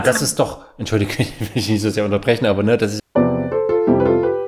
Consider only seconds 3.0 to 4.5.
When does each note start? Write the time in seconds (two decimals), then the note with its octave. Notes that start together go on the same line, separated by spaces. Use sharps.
3.15 E2 C3 F3 B4 D5
3.52 A4 C5
3.69 F4 A4
3.87 F2 C3 G3 E4 G4
4.00 B4
4.05 F4 A4
4.23 G4 B4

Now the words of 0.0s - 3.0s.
Und das ist doch, entschuldige, ich will nicht so sehr unterbrechen, aber ne, das ist